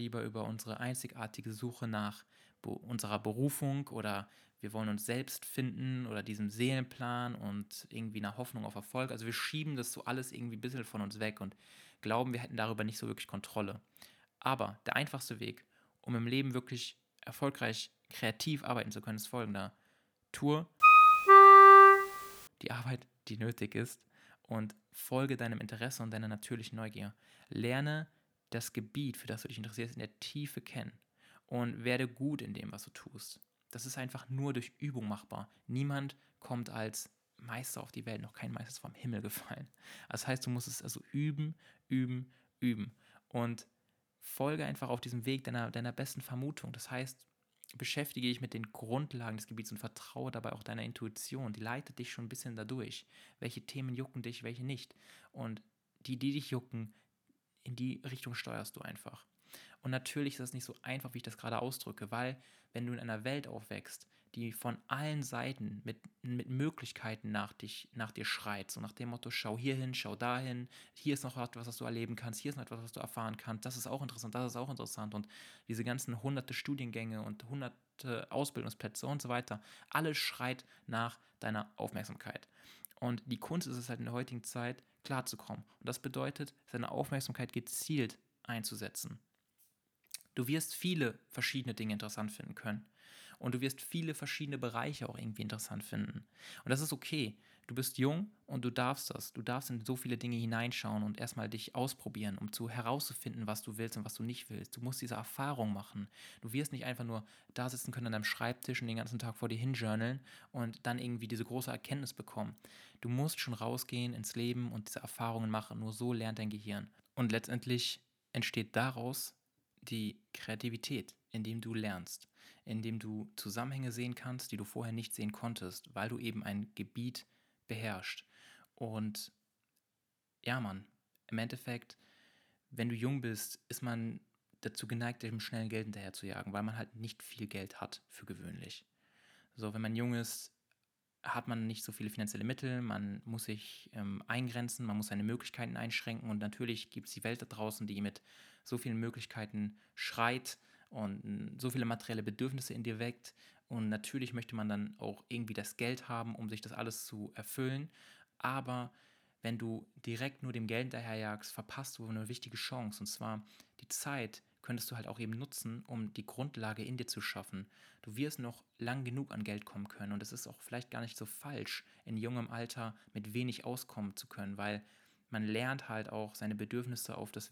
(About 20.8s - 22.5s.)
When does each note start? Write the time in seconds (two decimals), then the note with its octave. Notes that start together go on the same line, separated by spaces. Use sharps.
20.83 D#6
21.28 G4